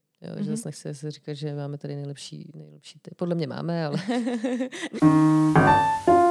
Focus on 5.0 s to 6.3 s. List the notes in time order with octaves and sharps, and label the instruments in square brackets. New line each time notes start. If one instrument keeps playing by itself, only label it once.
[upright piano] D#3
G#1
A5
F4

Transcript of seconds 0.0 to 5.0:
mm-hmm. Že mhm. zase nechci se říkat, že máme tady nejlepší, nejlepší ty. Podle mě máme, ale...